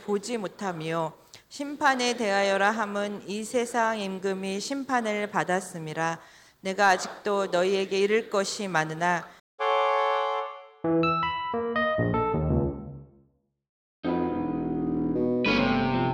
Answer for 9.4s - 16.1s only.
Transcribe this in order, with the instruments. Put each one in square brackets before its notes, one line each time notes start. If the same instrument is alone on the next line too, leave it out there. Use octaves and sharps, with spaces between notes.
[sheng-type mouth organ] A4 C#5 F#5 G#5 C6 D6
[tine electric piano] E3
E6
B5
A#3
D#5
A#1
A4
D#2
C#2
[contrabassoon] F2 [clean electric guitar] D#4 F#4 B4
[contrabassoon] E1
B2
[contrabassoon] G1 [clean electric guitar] A3 A#3 [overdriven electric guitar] C#4 B4
[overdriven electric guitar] C3
[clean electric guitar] F3 C4